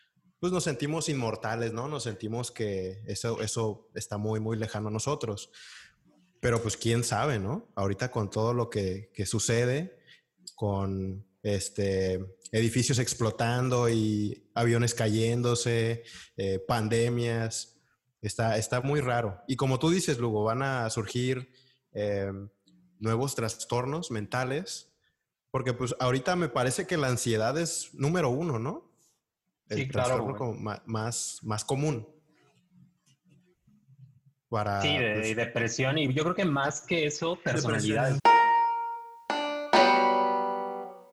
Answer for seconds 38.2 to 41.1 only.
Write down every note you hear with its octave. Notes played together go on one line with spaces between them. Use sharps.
A#4
D4
F#3 G3 B3